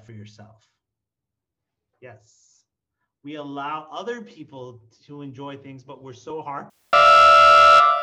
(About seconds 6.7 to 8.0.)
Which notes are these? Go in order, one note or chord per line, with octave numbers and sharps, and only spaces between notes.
D5 E5 F5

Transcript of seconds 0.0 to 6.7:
for yourself. Yes. We allow other people to enjoy things, but we're so hard